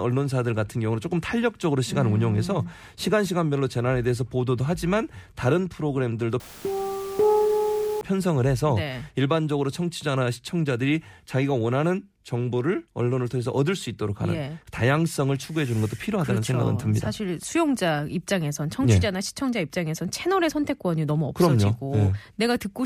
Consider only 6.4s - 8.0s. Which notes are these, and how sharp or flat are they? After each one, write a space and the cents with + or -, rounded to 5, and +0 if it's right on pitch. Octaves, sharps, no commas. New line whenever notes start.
G4 -5
G#4 +35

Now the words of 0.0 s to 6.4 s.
언론사들 같은 경우는 조금 탄력적으로 시간을 음. 운용해서 시간 시간별로 재난에 대해서 보도도 하지만 다른 프로그램들도